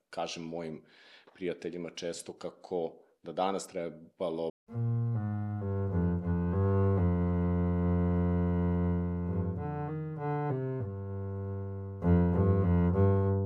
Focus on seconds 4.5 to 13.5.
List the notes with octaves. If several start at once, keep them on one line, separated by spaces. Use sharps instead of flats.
A#2
G#2
G2
F2
F2
G2
F2
G2
D3
D#3
D3
C3
G2
F2
G2
F2
G2